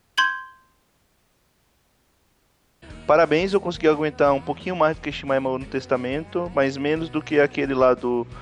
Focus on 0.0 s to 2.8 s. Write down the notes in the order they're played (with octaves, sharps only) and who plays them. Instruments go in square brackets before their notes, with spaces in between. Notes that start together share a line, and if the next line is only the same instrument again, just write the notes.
[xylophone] C6 G6 G#6 F#7